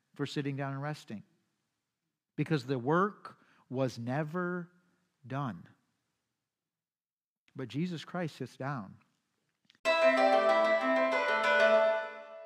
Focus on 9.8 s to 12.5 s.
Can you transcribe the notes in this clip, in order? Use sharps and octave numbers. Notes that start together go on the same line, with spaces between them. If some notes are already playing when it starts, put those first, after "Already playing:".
E4 E5
C4
G4 D5
A3
E4
E4
C4
C4
D4 B4
A3
D4 B4
A3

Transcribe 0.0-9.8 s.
for sitting down and resting because the work was never done. But Jesus Christ sits down.